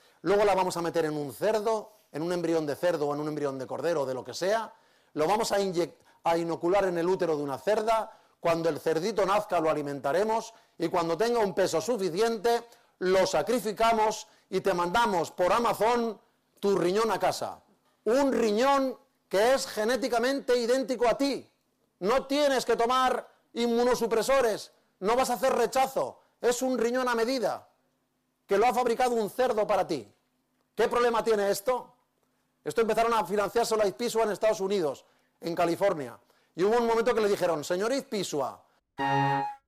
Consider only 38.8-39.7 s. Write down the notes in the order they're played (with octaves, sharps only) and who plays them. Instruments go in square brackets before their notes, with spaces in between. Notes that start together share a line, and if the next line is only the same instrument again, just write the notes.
[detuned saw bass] C#3 [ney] G#5 [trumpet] A#5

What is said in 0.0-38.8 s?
luego la vamos a meter en un cerdo, en un embrión de cerdo o en un embrión de cordero o de lo que sea, lo vamos a, a inocular en el útero de una cerda, cuando el cerdito nazca lo alimentaremos y cuando tenga un peso suficiente lo sacrificamos y te mandamos por Amazon tu riñón a casa. Un riñón que es genéticamente idéntico a ti. No tienes que tomar inmunosupresores, no vas a hacer rechazo, es un riñón a medida que lo ha fabricado un cerdo para ti. ¿Qué problema tiene esto? Esto empezaron a financiarse la Izpisua en Estados Unidos, en California. Y hubo un momento que le dijeron, señor Izpisua,